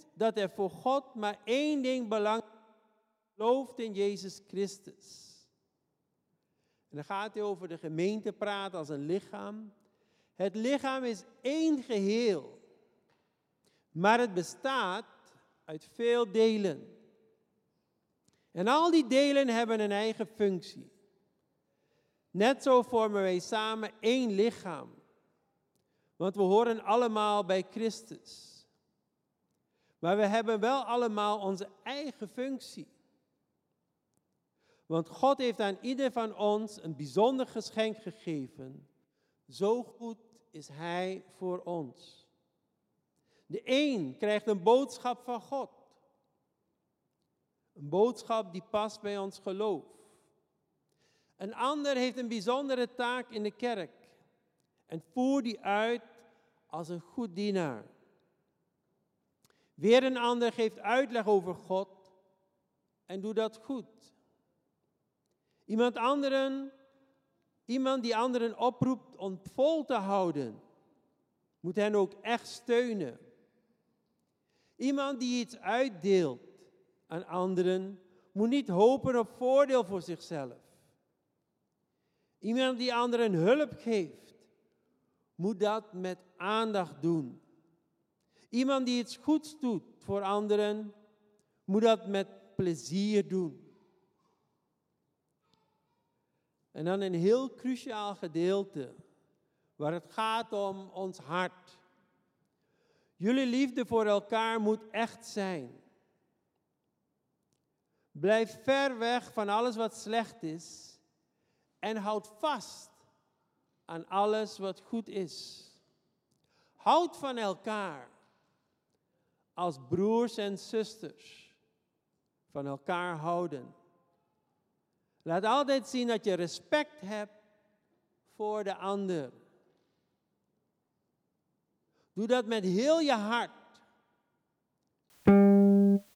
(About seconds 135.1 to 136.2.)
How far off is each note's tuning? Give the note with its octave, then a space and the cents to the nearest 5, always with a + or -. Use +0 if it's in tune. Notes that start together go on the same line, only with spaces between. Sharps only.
G3 +30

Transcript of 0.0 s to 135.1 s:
dat er voor God maar één ding belangrijk is. Gelooft in Jezus Christus. En dan gaat hij over de gemeente praten als een lichaam. Het lichaam is één geheel, maar het bestaat uit veel delen. En al die delen hebben een eigen functie. Net zo vormen wij samen één lichaam. Want we horen allemaal bij Christus. Maar we hebben wel allemaal onze eigen functie. Want God heeft aan ieder van ons een bijzonder geschenk gegeven. Zo goed is Hij voor ons. De een krijgt een boodschap van God. Een boodschap die past bij ons geloof. Een ander heeft een bijzondere taak in de kerk en voert die uit als een goed dienaar. Weer een ander geeft uitleg over God en doet dat goed. Iemand, anderen, iemand die anderen oproept om vol te houden, moet hen ook echt steunen. Iemand die iets uitdeelt aan anderen, moet niet hopen op voordeel voor zichzelf. Iemand die anderen hulp geeft, moet dat met aandacht doen. Iemand die iets goeds doet voor anderen, moet dat met plezier doen. En dan een heel cruciaal gedeelte, waar het gaat om ons hart. Jullie liefde voor elkaar moet echt zijn. Blijf ver weg van alles wat slecht is en houd vast aan alles wat goed is. Houd van elkaar als broers en zusters. Van elkaar houden. Laat altijd zien dat je respect hebt voor de ander. Doe dat met heel je hart.